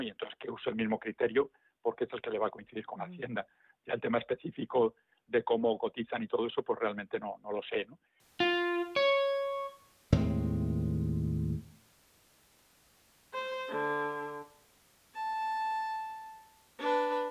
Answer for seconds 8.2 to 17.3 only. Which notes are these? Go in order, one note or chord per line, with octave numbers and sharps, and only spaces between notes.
F4
C#5
D#2 A2 G#3 C4
C5
D3
A5
D4 B4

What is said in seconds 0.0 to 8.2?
Y entonces que use el mismo criterio porque es el que le va a coincidir con Hacienda. Ya el tema específico de cómo cotizan y todo eso, pues realmente no, no lo sé, ¿no?